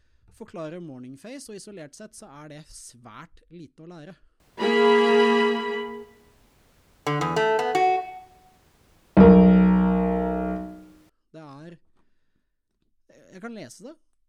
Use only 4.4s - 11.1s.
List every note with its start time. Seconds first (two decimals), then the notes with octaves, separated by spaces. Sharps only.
4.58 A#3 G#4 B5
7.07 D3
7.21 E2
7.36 A3
7.59 B3
7.75 F#4
9.17 B1 A#4